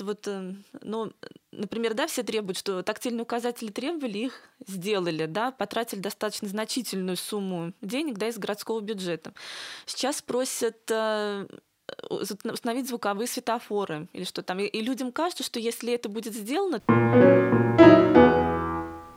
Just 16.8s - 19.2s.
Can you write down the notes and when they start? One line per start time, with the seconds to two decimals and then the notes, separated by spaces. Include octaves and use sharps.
16.89 A#2
17.13 B3
17.20 F#3 C#4
17.52 A#2
17.78 E4
17.83 F#3 D#4
18.15 E2 B3